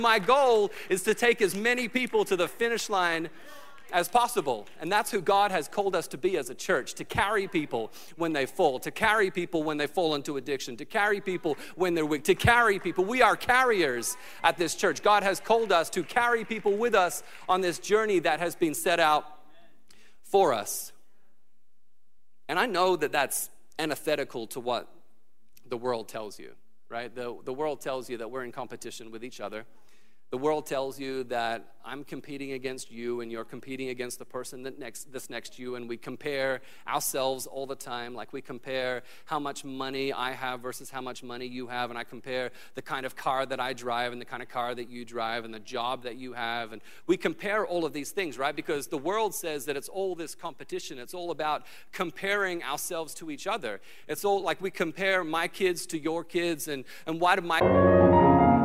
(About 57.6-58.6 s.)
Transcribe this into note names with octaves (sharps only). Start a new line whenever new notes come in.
F#2 C5
C#5
F3
D#5
F2 G#5
A#5
C#3
G#5
D#2 F5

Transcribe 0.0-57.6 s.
My goal is to take as as many people to the finish line as possible. And that's who God has called us to be as a church to carry people when they fall, to carry people when they fall into addiction, to carry people when they're weak, to carry people. We are carriers at this church. God has called us to carry people with us on this journey that has been set out for us. And I know that that's antithetical to what the world tells you, right? The, the world tells you that we're in competition with each other the world tells you that I'm competing against you and you're competing against the person that next, that's next to you, and we compare ourselves all the time. Like we compare how much money I have versus how much money you have, and I compare the kind of car that I drive and the kind of car that you drive and the job that you have. And we compare all of these things, right? Because the world says that it's all this competition. It's all about comparing ourselves to each other. It's all like we compare my kids to your kids, and, and why do my